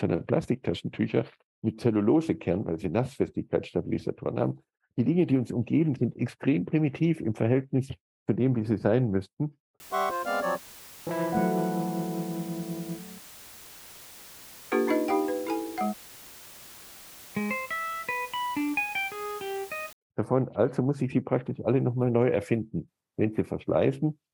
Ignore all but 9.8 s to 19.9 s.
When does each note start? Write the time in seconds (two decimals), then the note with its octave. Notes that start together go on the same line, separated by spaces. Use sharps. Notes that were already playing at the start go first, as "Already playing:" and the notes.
9.92 G3 G4 E5 F#5 C6 C#6
10.10 F4 C5
10.26 G#3 B3 C4 D5 F5 F6
10.42 F3 F#3 C4 C#5 D5
11.07 E3 F3 E4
11.32 F#3 A3 F#5
14.72 A#3 D4 F4 G4 A4 B4
14.87 D4 D#4 F4 B4 D#5
15.08 D#4 G4 F5 G5
15.28 B4
15.47 E4 A4 G#5
15.78 G#3 F#5
17.36 G#3
17.51 C5
17.71 E5
18.09 B4
18.34 B5
18.56 D4
18.77 G#5
18.95 G5
19.12 G#4
19.41 G4
19.72 D#5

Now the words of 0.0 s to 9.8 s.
sondern Plastiktaschentücher mit Zellulosekern, weil sie Nassfestigkeitsstabilisatoren haben. Die Dinge, die uns umgeben, sind extrem primitiv im Verhältnis zu dem, wie sie sein müssten.